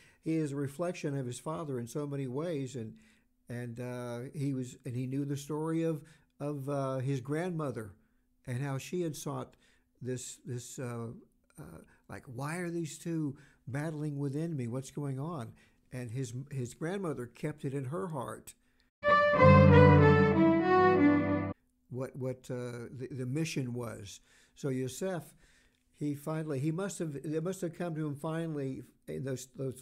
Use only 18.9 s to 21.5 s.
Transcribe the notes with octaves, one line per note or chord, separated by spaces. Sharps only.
D5
F#2 D3 G3 C5
B4
A4
E4
G2 E3 B3 F#4
D4